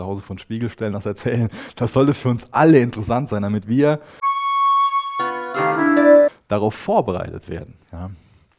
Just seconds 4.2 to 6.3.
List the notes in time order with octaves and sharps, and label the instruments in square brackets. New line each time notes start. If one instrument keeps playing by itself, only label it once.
[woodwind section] C#6
[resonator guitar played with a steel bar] B3 F4
[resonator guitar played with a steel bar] D#3 A3 C4 [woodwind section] E4 G4 F5
[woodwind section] D4 E4
[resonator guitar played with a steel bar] B3 D5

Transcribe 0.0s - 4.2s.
Hause von Spiegel stellen, das erzählen. Das sollte für uns alle interessant sein, damit wir